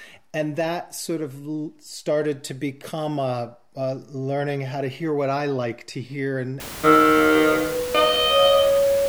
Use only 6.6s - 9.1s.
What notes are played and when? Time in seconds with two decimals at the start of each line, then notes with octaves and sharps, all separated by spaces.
6.84 D#3 E6
7.36 B4
7.95 D#5
8.29 C#5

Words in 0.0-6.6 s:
And that sort of started to become a, a learning how to hear what I like to hear and